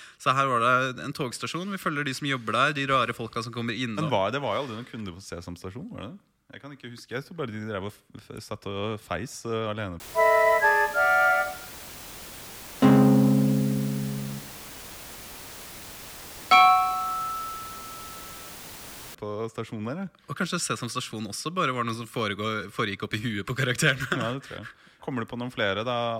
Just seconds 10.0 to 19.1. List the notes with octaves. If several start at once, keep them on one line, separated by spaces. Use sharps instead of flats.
A4 D#5 E5 B5
G#4 D5 A5 G#6
D5 E5 F#5 F6
C#3 G#3 C4
F#5 C#6 E6 D7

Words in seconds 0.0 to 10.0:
Så her var det en togstasjon. Vi følger de som jobber der. De rare folka som kommer inn. Men var, det var jo aldri noen kunder på Sesam Stasjon? var det? Jeg kan ikke huske, jeg så bare de drev og satt og feis uh, alene